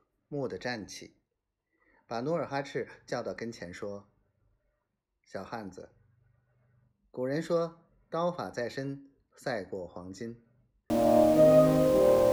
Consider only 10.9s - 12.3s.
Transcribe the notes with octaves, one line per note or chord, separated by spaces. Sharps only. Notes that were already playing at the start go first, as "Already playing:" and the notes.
Already playing: A#2 A#3 D#4
D#5
D#2 D#3 C4 D#5
C5
A#2 G3 D#4